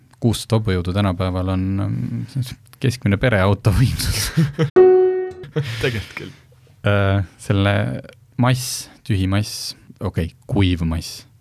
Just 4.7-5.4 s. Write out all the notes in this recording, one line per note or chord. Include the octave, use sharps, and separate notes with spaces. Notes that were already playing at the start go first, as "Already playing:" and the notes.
F#4